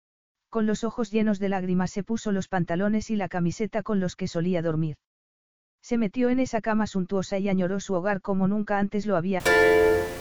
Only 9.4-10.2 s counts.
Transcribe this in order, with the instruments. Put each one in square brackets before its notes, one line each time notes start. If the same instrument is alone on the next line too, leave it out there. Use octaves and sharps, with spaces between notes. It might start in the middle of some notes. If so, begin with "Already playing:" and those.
[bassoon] F2 [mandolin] E4 F5 A5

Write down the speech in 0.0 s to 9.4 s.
Con los ojos llenos de lágrimas se puso los pantalones y la camiseta con los que solía dormir. Se metió en esa cama suntuosa y añoró su hogar como nunca antes lo había